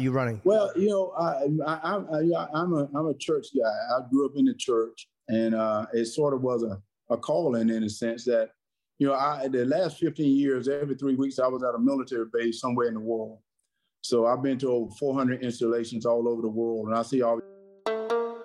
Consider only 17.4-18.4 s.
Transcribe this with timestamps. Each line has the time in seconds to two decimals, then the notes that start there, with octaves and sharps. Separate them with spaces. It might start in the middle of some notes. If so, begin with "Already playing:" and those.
Already playing: G3
17.86 A3
18.10 A#3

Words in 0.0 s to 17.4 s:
You running? Well, you know, I, I, am a I'm a church guy. I grew up in the church, and uh, it sort of was a, a calling in a sense that you know, I the last 15 years, every three weeks, I was at a military base somewhere in the world. So I've been to over 400 installations all over the world, and I see all